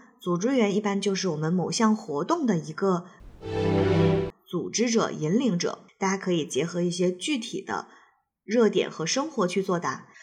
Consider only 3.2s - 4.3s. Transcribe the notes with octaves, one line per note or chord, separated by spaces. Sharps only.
G2 E3 G3 A4
F#4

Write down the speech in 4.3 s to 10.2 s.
组织者、引领者。大家可以结合一些具体的热点和生活去作答。